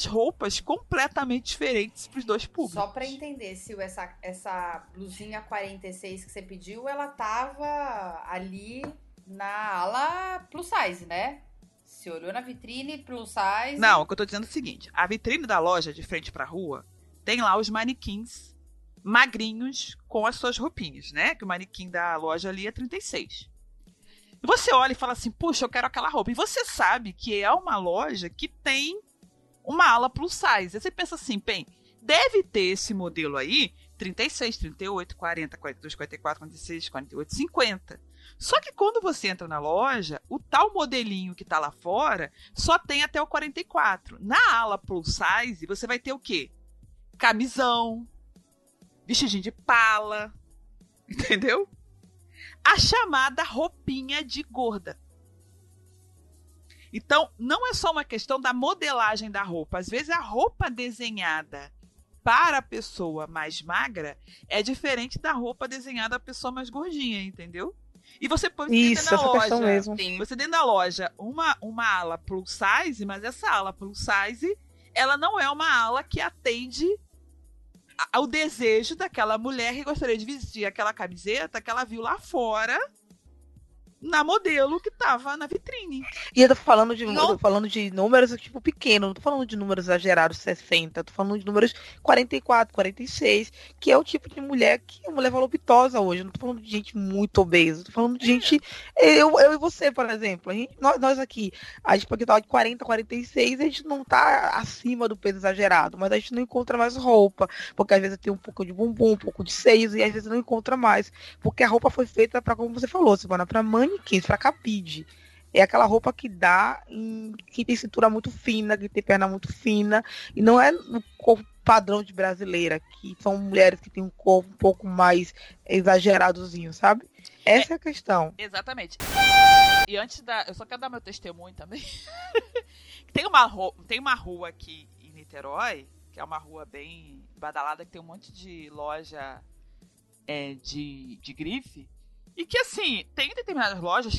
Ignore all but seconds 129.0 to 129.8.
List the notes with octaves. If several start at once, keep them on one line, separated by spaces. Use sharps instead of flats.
G5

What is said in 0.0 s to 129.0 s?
roupas completamente diferentes para os dois públicos. Só para entender, se essa, essa blusinha 46 que você pediu, ela tava ali na ala plus size, né? Você olhou na vitrine plus size. Não, o que eu tô dizendo é o seguinte: a vitrine da loja de frente para a rua tem lá os manequins magrinhos com as suas roupinhas, né? Que o manequim da loja ali é 36. E você olha e fala assim: puxa, eu quero aquela roupa. E você sabe que é uma loja que tem uma ala plus size. Aí você pensa assim, bem, deve ter esse modelo aí 36, 38, 40, 42, 44, 46, 48, 50. Só que quando você entra na loja, o tal modelinho que está lá fora só tem até o 44. Na ala plus size, você vai ter o quê? Camisão, vestidinho de pala, entendeu? A chamada roupinha de gorda. Então, não é só uma questão da modelagem da roupa. Às vezes, a roupa desenhada para a pessoa mais magra é diferente da roupa desenhada para a pessoa mais gordinha, entendeu? E você pode Isso, dentro da loja, mesmo. você dentro da loja uma, uma ala plus size, mas essa ala plus size, ela não é uma ala que atende o desejo daquela mulher que gostaria de vestir aquela camiseta que ela viu lá fora na modelo que tava na vitrine. E eu tô falando de, não... falando de números, tipo, pequeno, não tô falando de números exagerados, 60, tô falando de números 44, 46, que é o tipo de mulher que é mulher voluptuosa hoje. Não tô falando de gente muito obesa, tô falando de gente. Eu, eu e você, por exemplo. A gente, nós, nós aqui, a gente pode estar de 40, 46, a gente não tá acima do peso exagerado, mas a gente não encontra mais roupa, porque às vezes tem um pouco de bumbum, um pouco de seios, e às vezes não encontra mais. Porque a roupa foi feita para, como você falou, Silvana, pra mãe manequins, para cabide. É aquela roupa que dá em que tem cintura muito fina, que tem perna muito fina, e não é o corpo padrão de brasileira, que são mulheres que têm um corpo um pouco mais exageradozinho, sabe? Essa é, é a questão. Exatamente.